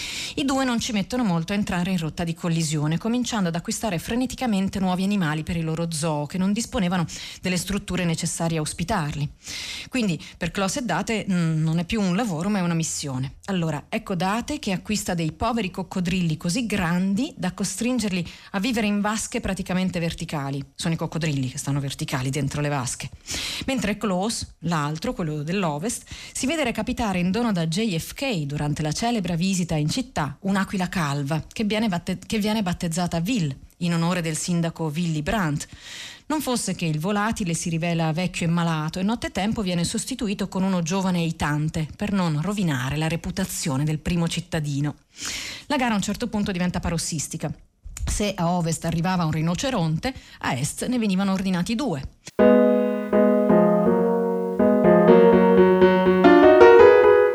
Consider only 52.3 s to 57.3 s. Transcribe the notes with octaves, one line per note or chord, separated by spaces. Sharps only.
G#3 B3
G#3 B3
F3 G#3
F#3 A#3
G#3 B3
F3 G#3
F#3 A#3
F#3 A#3
F#3
F#3
F#3
D4 F4
D#4 F#4
F#4 A#4
G#4 B4
G#4 B4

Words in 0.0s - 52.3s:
I due non ci mettono molto a entrare in rotta di collisione, cominciando ad acquistare freneticamente nuovi animali per i loro zoo che non disponevano delle strutture necessarie a ospitarli. Quindi per Klaus e Date mh, non è più un lavoro ma è una missione. Allora ecco Date che acquista dei poveri coccodrilli così grandi da costringerli a vivere in vasche praticamente verticali. Sono i coccodrilli che stanno verticali dentro le vasche. Mentre Klaus, l'altro, quello dell'Ovest, si vede recapitare in dono da JFK durante la celebre visita in città un'aquila calva che viene, batte- che viene battezzata Will in onore del sindaco Willy Brandt. Non fosse che il volatile si rivela vecchio e malato e nottetempo viene sostituito con uno giovane eitante per non rovinare la reputazione del primo cittadino. La gara a un certo punto diventa parossistica. Se a ovest arrivava un rinoceronte, a est ne venivano ordinati due.